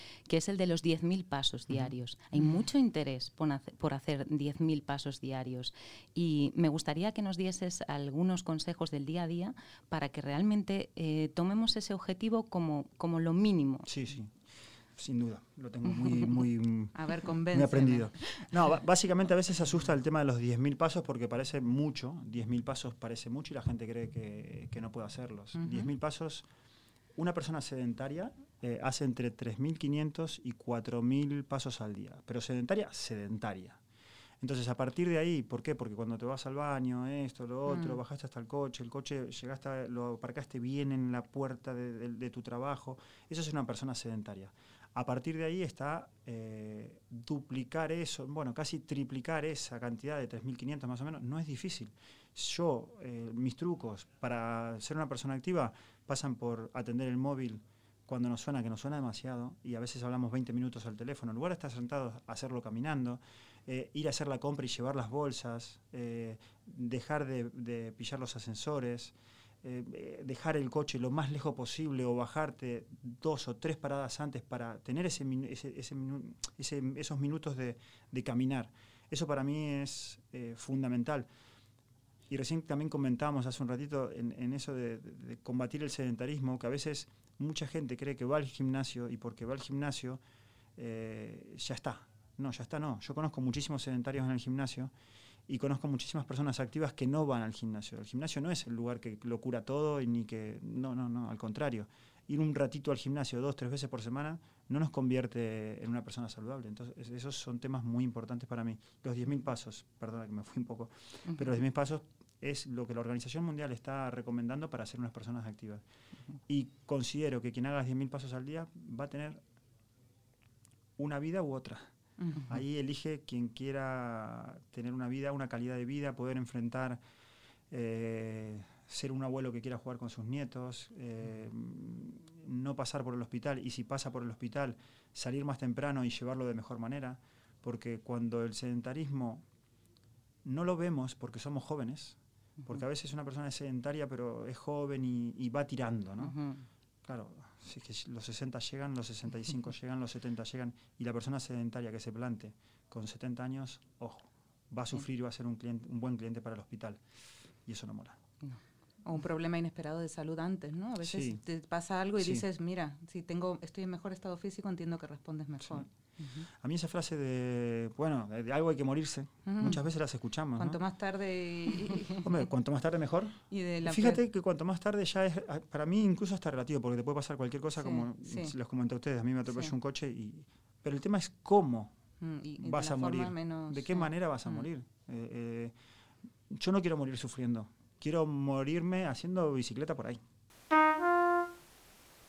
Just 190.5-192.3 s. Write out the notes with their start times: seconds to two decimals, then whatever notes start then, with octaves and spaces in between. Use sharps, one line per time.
190.71 D#4
191.01 F4